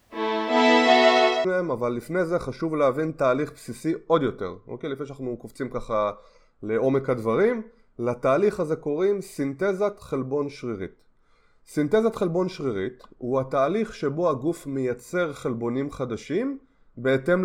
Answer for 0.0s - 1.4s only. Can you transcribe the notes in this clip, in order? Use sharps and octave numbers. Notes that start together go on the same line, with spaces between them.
A3 E4 A4
B3 E4 A4 E5
B3 F#4 A4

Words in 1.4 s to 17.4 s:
מהם, אבל לפני זה חשוב להבין תהליך בסיסי עוד יותר, אוקיי? לפני שאנחנו קופצים ככה לעומק הדברים, לתהליך הזה קוראים סינתזת חלבון שרירית. סינתזת חלבון שרירית הוא התהליך שבו הגוף מייצר חלבונים חדשים בהתאם